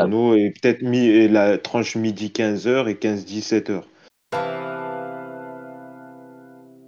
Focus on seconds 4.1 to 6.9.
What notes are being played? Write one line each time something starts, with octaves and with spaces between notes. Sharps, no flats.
C3 E3 B3 B4 F5 A5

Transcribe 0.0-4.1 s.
journaux et peut-être mi et la tranche midi 15h et 15-17h.